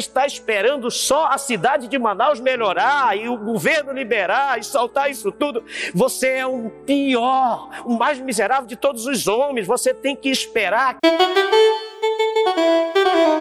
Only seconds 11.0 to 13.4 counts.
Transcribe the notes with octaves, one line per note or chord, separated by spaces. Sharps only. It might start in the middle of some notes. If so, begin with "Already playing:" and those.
E4
F#4
G4
A4
A4
A4
A4
F#4
E4
G4
F#4
E4
D#4